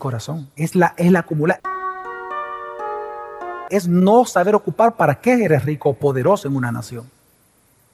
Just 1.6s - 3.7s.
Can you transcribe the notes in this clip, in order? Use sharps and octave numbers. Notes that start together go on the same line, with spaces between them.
F#4
A#4
D5
G#4
F4